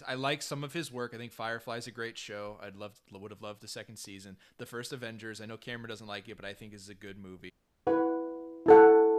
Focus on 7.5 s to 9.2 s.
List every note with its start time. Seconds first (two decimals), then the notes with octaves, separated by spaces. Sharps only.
7.87 E4 B4 F#5
8.66 E4 A4 F#5